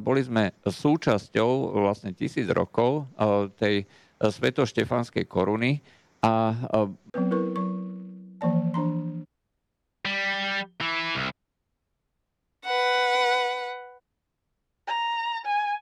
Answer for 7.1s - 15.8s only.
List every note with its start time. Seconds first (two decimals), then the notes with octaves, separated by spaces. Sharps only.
7.14 F#3 B3 C4 B4
7.31 E4 A#4 B4 C#6
7.56 F#3 C#6
8.41 E3 F3 A#3 D5 A5
8.74 E3 D4 A#5 C6
10.05 G3
10.81 E3
11.15 C2
12.65 B4 F#5
14.87 A#5
15.45 G#5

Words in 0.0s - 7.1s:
boli sme súčasťou vlastne tisíc rokov e, tej svetoštefanskej koruny a